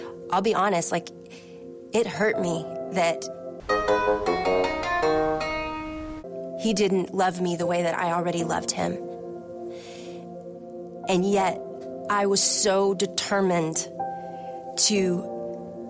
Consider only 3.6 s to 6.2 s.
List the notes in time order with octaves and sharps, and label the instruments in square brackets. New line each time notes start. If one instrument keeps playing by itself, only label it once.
[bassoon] G#2 [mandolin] D#5
[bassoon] G#2 [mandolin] B4
[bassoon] G#2
[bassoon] F2 [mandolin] F#4
[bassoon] F#2 [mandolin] D#4
[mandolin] D#4
F4
[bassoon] D#3 [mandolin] F#4
[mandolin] D#4